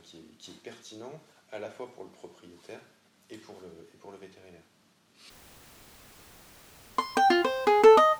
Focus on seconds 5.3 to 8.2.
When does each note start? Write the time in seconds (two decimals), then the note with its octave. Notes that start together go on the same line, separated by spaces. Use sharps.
6.98 C6
7.17 G5
7.30 F4
7.45 C5
7.67 G#4
7.83 A4
7.97 D#5